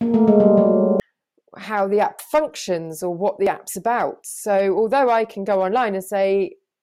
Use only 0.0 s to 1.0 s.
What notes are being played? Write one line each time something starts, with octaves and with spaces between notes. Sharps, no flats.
A#3
A3
G#3
G3
F#3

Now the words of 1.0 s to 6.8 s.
how the app functions or what the app's about. So although I can go online and say,